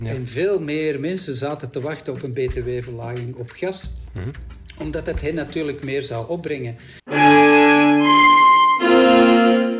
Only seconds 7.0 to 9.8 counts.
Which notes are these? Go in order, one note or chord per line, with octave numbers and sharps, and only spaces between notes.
D3 D4 G#5
C6
A#3 C4 F4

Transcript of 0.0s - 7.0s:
Ja. En veel meer mensen zaten te wachten op een btw-verlaging op gas, mhm. Omdat het hen natuurlijk meer zou opbrengen.